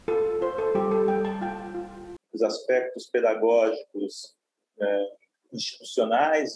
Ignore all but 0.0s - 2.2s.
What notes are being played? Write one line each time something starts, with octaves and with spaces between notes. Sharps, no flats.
F4 A4
F4 C5
A4
G3 G4
A4
G3 G5
A5
F4 G5
F4